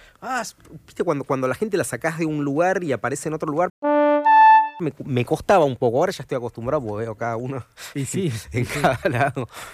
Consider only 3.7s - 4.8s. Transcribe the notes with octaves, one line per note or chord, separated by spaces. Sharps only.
D4
A5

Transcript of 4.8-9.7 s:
me, me costaba un poco. Ahora ya estoy acostumbrado porque veo cada uno Y sí, en cada lado.